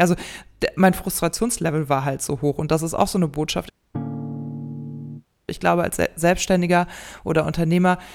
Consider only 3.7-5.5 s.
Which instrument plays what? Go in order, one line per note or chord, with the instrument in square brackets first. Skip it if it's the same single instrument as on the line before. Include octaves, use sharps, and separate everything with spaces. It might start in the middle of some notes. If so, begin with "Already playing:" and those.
[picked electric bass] A2 D3 A#3 C#4